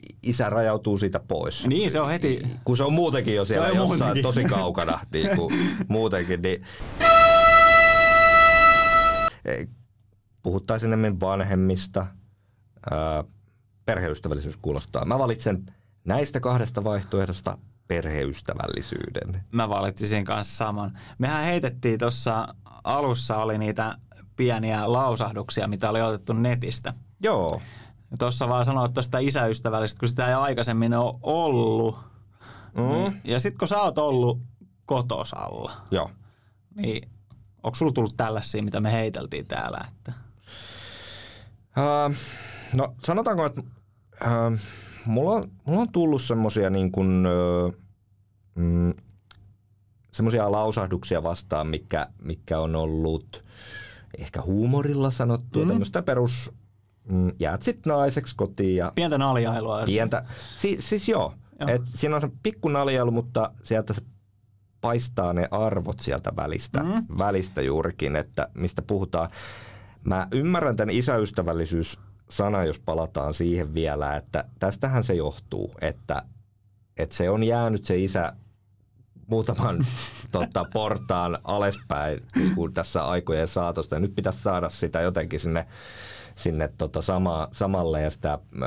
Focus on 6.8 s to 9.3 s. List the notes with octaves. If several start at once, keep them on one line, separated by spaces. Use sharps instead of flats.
E5 E6